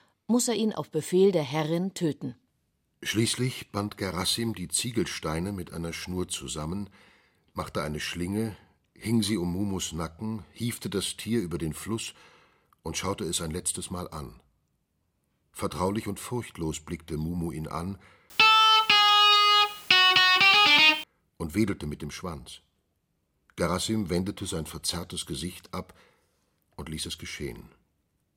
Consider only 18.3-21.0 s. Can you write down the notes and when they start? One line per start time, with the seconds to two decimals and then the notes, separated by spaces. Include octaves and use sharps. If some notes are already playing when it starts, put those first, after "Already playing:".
18.40 A4
18.90 G#4
19.91 F#4
20.16 F#4
20.41 G4
20.54 G#4
20.66 D4
20.79 D#4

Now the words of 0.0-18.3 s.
muss er ihn auf Befehl der Herrin töten. Schließlich band Gerassim die Ziegelsteine mit einer Schnur zusammen, machte eine Schlinge, hing sie um Mumus Nacken, hiefte das Tier über den Fluss und schaute es ein letztes Mal an. Vertraulich und furchtlos blickte Mumu ihn an